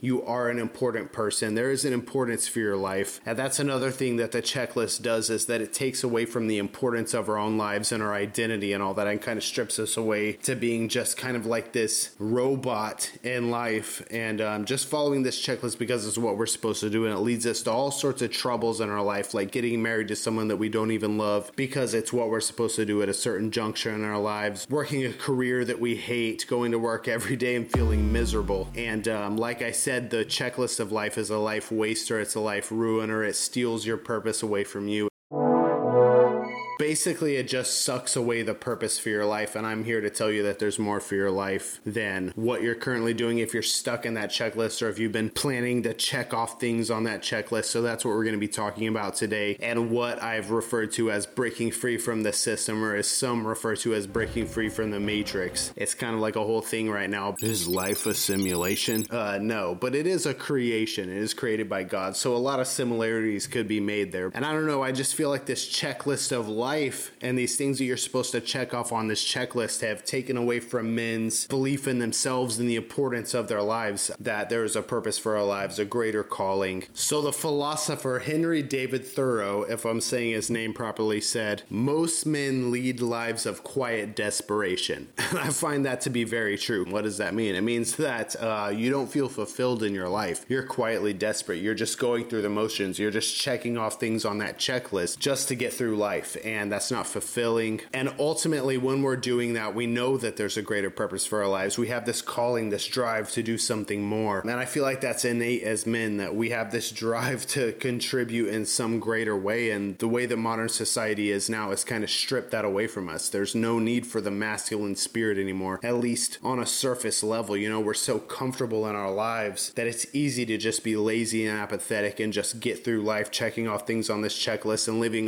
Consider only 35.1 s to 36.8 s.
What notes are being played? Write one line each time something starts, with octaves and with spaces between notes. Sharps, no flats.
D3 E3 B3
B2 A3 B3 B4
B5 C#7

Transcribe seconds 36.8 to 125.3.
Basically, it just sucks away the purpose for your life. And I'm here to tell you that there's more for your life than what you're currently doing if you're stuck in that checklist or if you've been planning to check off things on that checklist. So that's what we're going to be talking about today and what I've referred to as breaking free from the system or as some refer to as breaking free from the matrix. It's kind of like a whole thing right now. Is life a simulation? Uh, no, but it is a creation. It is created by God. So a lot of similarities could be made there. And I don't know, I just feel like this checklist of life and these things that you're supposed to check off on this checklist have taken away from men's belief in themselves and the importance of their lives, that there is a purpose for our lives, a greater calling. So the philosopher Henry David Thoreau, if I'm saying his name properly, said, Most men lead lives of quiet desperation. And I find that to be very true. What does that mean? It means that uh, you don't feel fulfilled in your life. You're quietly desperate. You're just going through the motions. You're just checking off things on that checklist just to get through life. And that's not fulfilling. And ultimately, when we're doing that, we know that there's a greater purpose for our lives. We have this calling, this drive to do something more. And I feel like that's innate as men that we have this drive to contribute in some greater way. And the way that modern society is now has kind of stripped that away from us. There's no need for the masculine spirit anymore, at least on a surface level. You know, we're so comfortable in our lives that it's easy to just be lazy and apathetic and just get through life checking off things on this checklist and living